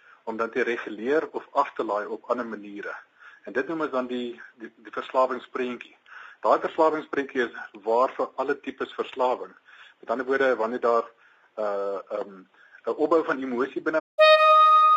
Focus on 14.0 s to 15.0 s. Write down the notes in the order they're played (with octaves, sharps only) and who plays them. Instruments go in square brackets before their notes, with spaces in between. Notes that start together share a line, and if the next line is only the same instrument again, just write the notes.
[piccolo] D#5
D#6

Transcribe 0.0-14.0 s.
om dan te reguleer of af te laai op ander maniere. En dit noem ons dan die die, die verslawingsprentjie. Daai verslawingsprentjie is waar vir alle tipes verslawing. Met ander woorde, wanneer daar uh ehm um, 'n opbou van emosie binne